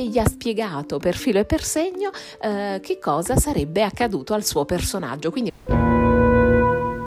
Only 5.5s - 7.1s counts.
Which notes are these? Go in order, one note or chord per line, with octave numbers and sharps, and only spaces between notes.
A1 D#2 A#2 F4 B4